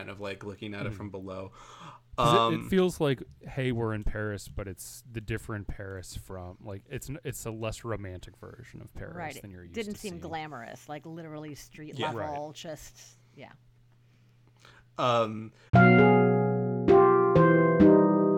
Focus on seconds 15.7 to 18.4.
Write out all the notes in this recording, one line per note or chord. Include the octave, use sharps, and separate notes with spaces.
B2 F#3 F5
G#4
F4 G4
E3 C5
G3 D#4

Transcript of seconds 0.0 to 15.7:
kind of like looking at it hmm. from below. 'Cause it- Um, it, feels like hey, we're in Paris, but it's the different Paris from like it's it's a less romantic version of Paris right. than you're It used didn't to seem seeing. glamorous, like literally street Yeah. level. Right. Just yeah. Um,